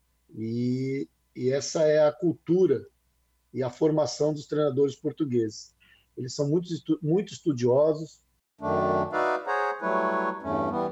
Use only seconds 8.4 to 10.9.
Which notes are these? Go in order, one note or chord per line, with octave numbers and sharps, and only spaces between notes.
F#2 D#3 A3 D4
D#4 F#4 B4 D5 E5 F5
G#4 C5 C#5 F#5 A#5
F#3 G3 A3 E4 B4 C#5
E2 G2 A3 C#4
E3 G3 B3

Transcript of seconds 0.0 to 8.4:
e, e essa é a cultura e a formação dos treinadores portugueses eles são muito, muito estudiosos,